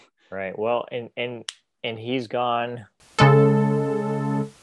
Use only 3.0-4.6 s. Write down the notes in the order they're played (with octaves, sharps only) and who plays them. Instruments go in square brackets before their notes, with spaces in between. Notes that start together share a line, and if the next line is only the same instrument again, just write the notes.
[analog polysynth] C#3 G#3 A4